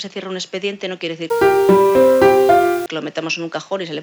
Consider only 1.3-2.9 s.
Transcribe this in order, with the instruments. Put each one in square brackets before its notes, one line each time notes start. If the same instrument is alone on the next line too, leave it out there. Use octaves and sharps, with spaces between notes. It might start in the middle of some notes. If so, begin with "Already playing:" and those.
Already playing: [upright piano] A#4
G4
G3
C4
G4
F4